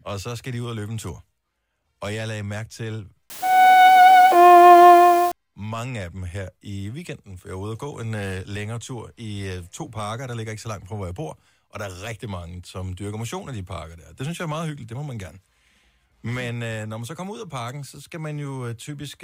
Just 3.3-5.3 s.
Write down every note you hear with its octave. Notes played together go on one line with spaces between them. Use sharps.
F#5
F4